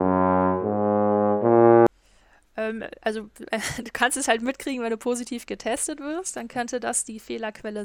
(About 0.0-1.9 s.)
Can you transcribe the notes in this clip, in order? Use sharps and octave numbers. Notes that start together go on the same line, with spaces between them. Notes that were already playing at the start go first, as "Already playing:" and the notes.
Already playing: F#2
G#2
A#2